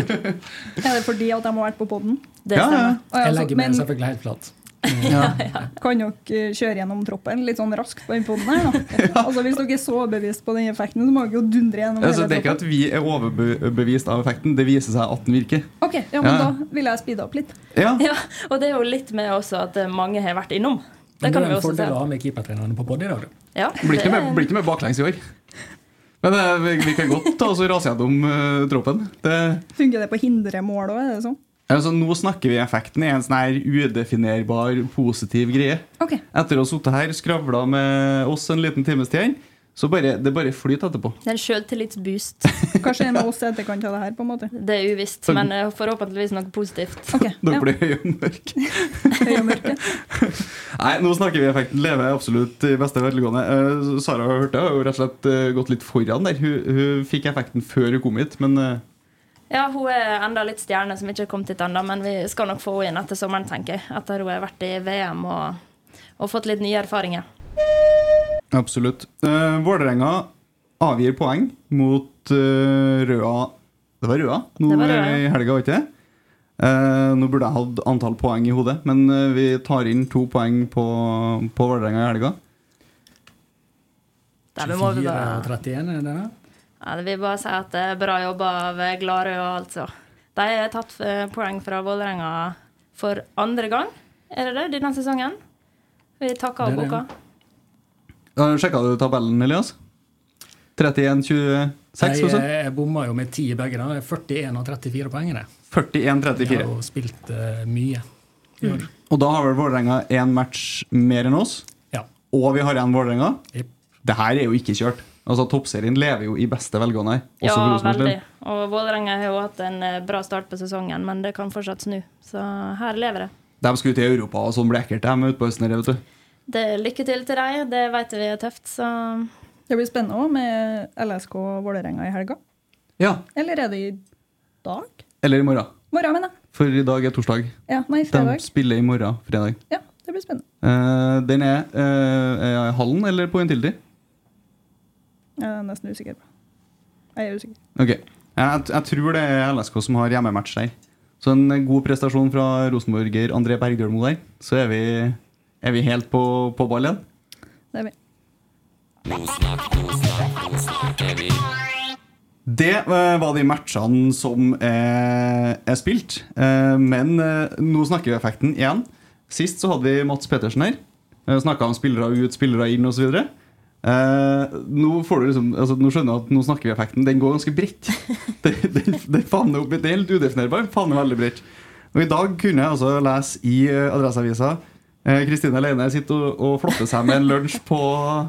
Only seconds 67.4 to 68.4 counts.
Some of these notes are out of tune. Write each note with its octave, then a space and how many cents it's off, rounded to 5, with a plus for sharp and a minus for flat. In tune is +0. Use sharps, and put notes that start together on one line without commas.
D#5 -30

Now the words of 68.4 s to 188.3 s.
absolutt. Uh, Vålerenga avgir poeng mot uh, Røa Det var Røa nå var Røa, i helga, var ikke det? Uh, nå burde jeg hatt antall poeng i hodet, men uh, vi tar inn to poeng på, på Vålerenga i helga. Må vi 24 bare, og 31, er det det? ja, det vil bare si at det er bra jobba av Gladrød, altså. De har tatt eh, poeng fra Vålerenga for andre gang, er det det, denne sesongen? Vi takker av boka. Sjekka du tabellen, Elias? 31-26, Jeg, også? jeg bomma jo med 10 begge. da. Det er 41 og 34 poeng. det. 41-34. har jo spilt uh, mye år. Og da har vel Vålerenga én match mer enn oss, Ja. og vi har igjen Vålerenga. Yep. Det her er jo ikke kjørt. Altså Toppserien lever jo i beste velgående. Ja, veldig. Og Vålerenga har jo hatt en eh, bra start på sesongen, men det kan fortsatt snu. Så her lever det. De skal ut i Europa, og sånn blir ekkelt dem med utpå høsten. her, vet du. Det er lykke til til deg, det vet vi er tøft, så Det blir spennende også med LSK og Vålerenga i helga. Ja. Eller er det i dag? Eller i morgen. Morgen, mener jeg. For i dag er torsdag. Ja, nei, De fredag. spiller i morgen, fredag. Ja, det blir spennende. Uh, den er uh, Hallen eller på Intility? Jeg er nesten usikker på. Jeg er usikker. Ok. Jeg, jeg tror det er LSK som har hjemmematch der. Så en god prestasjon fra Rosenborger André Bergdølmo der. Så er vi, er vi helt på, på ball igjen. Det er vi. Det eh, var de matchene som er, er spilt. Eh, men eh, nå snakker vi effekten igjen. Sist så hadde vi Mats Petersen her. Snakka om spillere ut, spillere inn osv. Uh, nå liksom altså, Nå skjønner jeg at nå snakker vi effekten. Den går ganske bredt. Den, den, den favner opp, det er helt udefinerbar. Favner veldig bredt. Og I dag kunne jeg altså lese i Adresseavisa eh, Kristine Leine sitter og, og flotter seg med en lunsj på,